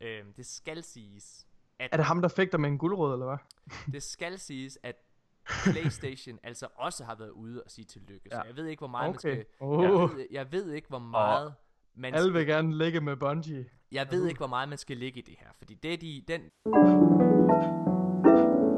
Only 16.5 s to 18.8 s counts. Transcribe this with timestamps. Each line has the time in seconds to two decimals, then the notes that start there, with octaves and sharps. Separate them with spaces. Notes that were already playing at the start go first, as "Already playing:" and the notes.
16.66 A3
16.73 G#3 D4 G#4 D5 F#5 B5
16.82 F#3
16.92 D3
17.01 E3
17.11 F#3
17.20 B3
17.30 G#3
17.39 E3
17.49 B4 E5 A5
17.87 F#3
18.24 A3 C#4 E4 G#4 B4 E5
18.34 B3
18.43 D4
18.52 C#4
18.61 A3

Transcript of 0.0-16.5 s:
Øh, det skal siges, at Er det ham, der fægter med en guldrød, eller hvad? det skal siges, at PlayStation altså også har været ude og sige tillykke. Så Ja. jeg ved ikke, hvor meget man Okay. skal... Oh. Jeg, ved, jeg ved ikke, hvor meget... Man Alle vil gerne ligge med Bungie. jeg ved ikke, hvor meget man skal ligge i det her, fordi det, de, den,